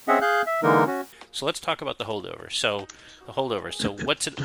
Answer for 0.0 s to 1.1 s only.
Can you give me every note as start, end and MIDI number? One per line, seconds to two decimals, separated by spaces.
0.08 0.19 60
0.08 0.19 61
0.08 0.19 68
0.08 0.19 75
0.08 0.19 76
0.08 0.19 78
0.21 0.42 68
0.21 0.42 77
0.21 0.42 90
0.21 0.42 91
0.46 0.61 76
0.63 0.84 50
0.63 0.84 52
0.63 0.84 56
0.63 0.84 58
0.63 0.84 63
0.63 0.84 70
0.87 1.01 61
0.87 1.01 66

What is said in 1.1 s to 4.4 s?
so let's talk about the holdover. So the holdover. So what's it?